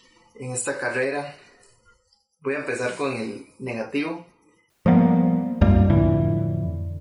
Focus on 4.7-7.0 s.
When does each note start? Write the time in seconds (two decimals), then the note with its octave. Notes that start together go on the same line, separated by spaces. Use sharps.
4.86 F3 G3 A#3 B3
5.61 C2 F#2 G3 A#3
5.90 F2 A2 D3 E3